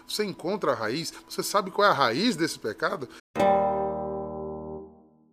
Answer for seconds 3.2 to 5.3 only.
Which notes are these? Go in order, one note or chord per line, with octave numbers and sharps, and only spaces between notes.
D#2 G3